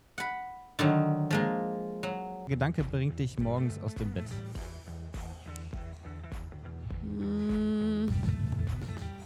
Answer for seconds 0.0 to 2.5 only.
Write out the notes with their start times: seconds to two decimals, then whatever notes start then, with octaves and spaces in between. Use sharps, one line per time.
0.18 F#5 B5
0.79 D3 D#3 F#3
1.31 F3 G#3 A#3
2.03 F#3